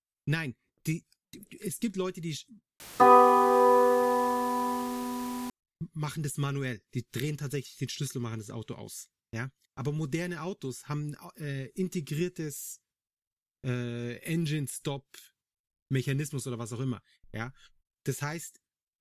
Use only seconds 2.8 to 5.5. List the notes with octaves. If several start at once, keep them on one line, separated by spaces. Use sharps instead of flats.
B3 G4 B4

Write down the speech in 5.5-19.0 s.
machen das manuell. Die drehen tatsächlich den Schlüssel und machen das Auto aus. Ja, aber moderne Autos haben äh, integriertes äh, Engine Stop Mechanismus oder was auch immer. Ja, das heißt,